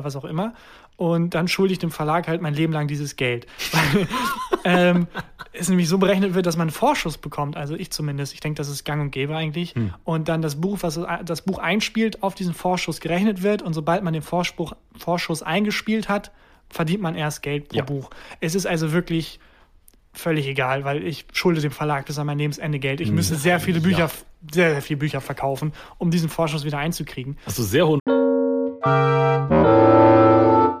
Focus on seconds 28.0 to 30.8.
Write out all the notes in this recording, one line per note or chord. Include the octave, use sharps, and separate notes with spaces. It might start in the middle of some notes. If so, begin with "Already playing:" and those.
C4 A#4 C#5
C#3 A#4 E5 G5 D6
D#2 E3 G3 D#4
F2 A2 D4 A4 A#4 D5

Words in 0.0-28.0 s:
was auch immer. Und dann schulde ich dem Verlag halt mein Leben lang dieses Geld. Weil, ähm, es nämlich so berechnet wird, dass man einen Vorschuss bekommt, also ich zumindest. Ich denke, das ist gang und gäbe eigentlich. Hm. Und dann das Buch, was das Buch einspielt, auf diesen Vorschuss gerechnet wird. Und sobald man den Vorspruch, Vorschuss eingespielt hat, verdient man erst Geld pro ja. Buch. Es ist also wirklich völlig egal, weil ich schulde dem Verlag bis an mein Lebensende Geld. Ich müsste sehr viele Bücher, ja. sehr, sehr viele Bücher verkaufen, um diesen Vorschuss wieder einzukriegen. Hast du sehr hohen